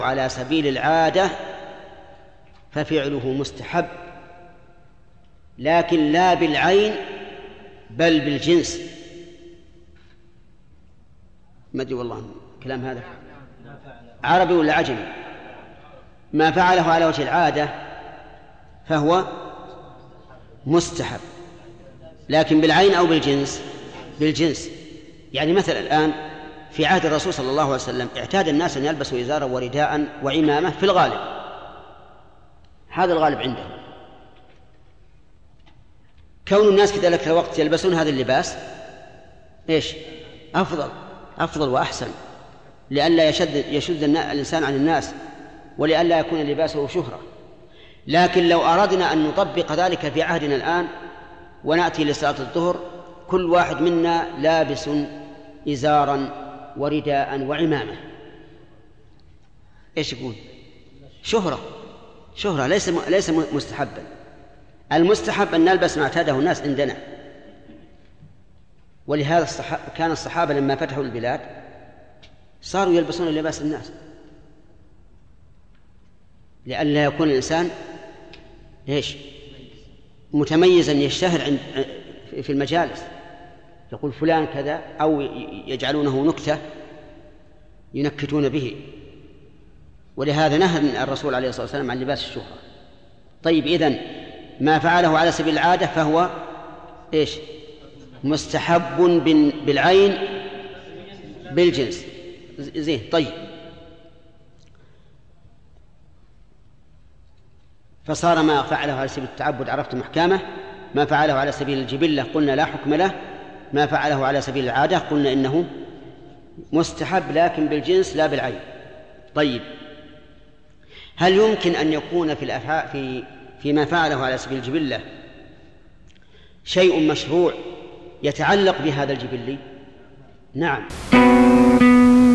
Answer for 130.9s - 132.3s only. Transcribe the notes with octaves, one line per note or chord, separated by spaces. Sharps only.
B3 C4 F#4 B4
B3